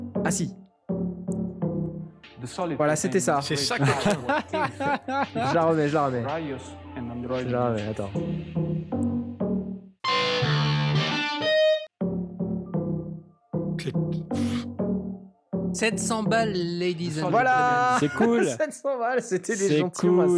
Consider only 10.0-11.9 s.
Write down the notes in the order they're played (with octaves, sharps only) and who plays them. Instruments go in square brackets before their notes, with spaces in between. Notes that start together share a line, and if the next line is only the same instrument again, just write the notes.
[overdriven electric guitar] B3 C6
D2
A#3 G4
D4
D#5